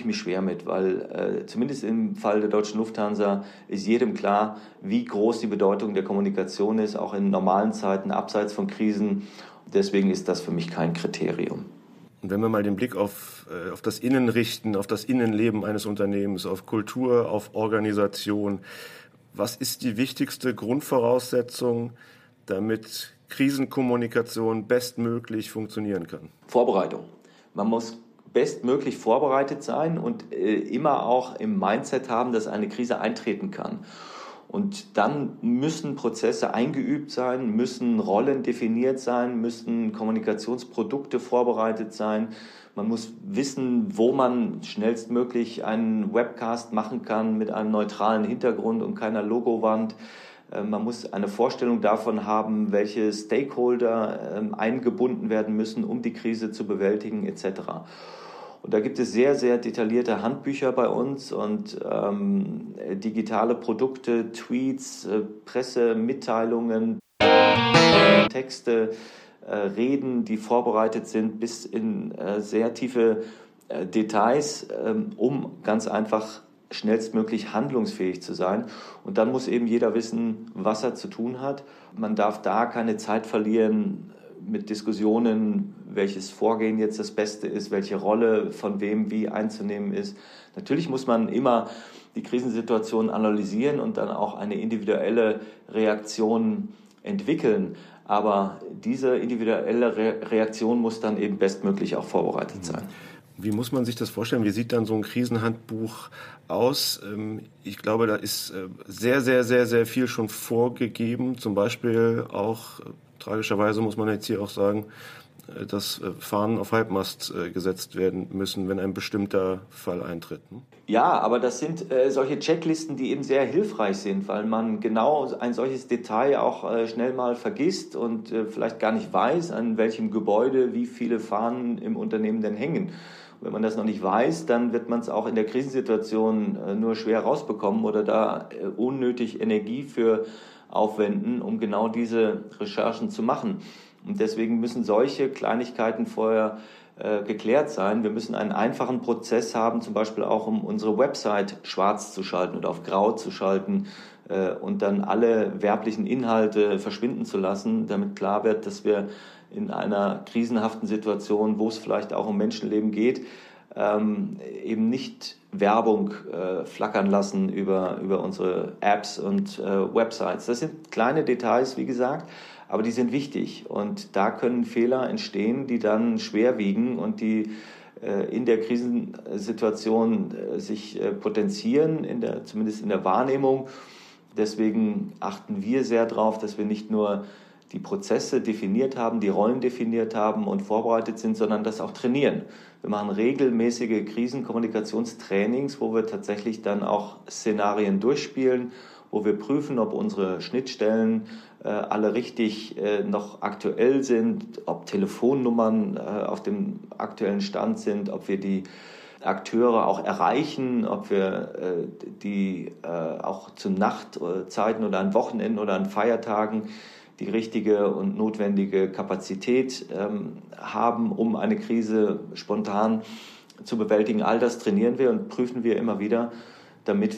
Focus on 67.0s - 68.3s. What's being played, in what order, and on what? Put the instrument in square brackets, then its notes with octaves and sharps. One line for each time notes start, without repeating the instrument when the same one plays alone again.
[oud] A#3 C4 D#4 [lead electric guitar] A#4 F#5
[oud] B2 [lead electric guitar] A#3
[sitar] E3
[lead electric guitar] D3 E4 [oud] F3 G3 G#3